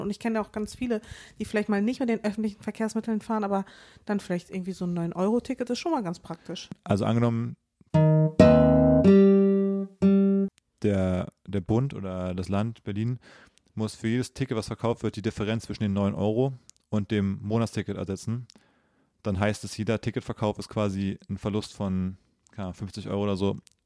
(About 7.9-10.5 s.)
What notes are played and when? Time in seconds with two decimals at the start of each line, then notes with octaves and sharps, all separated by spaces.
7.94 D#3
8.39 D#2 C4 B4 D#5 E5
9.04 G3 G4
10.02 G3